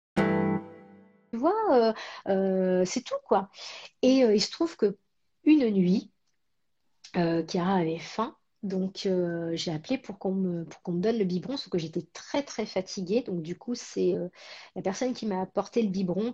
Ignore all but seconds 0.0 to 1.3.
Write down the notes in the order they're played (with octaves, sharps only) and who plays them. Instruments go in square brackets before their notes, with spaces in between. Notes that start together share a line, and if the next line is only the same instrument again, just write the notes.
[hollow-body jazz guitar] G2 E3 A3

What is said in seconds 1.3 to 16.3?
vois, euh, euh, c'est tout, quoi. Et il se trouve que une nuit, Chiara avait faim donc, euh, j'ai appelé pour qu'on me, pour qu'on me donne le biberon, sauf que j'étais très, très fatiguée. Donc, du coup, c'est euh, la personne qui m'a apporté le biberon